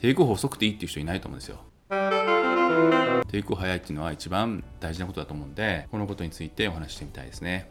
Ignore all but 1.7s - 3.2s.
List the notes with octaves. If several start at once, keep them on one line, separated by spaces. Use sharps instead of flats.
G3
A4
F4
C4
F4
E3
C4
B2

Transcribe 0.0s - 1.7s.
テイクオフ遅くていいっていう人いないと思うんですよ。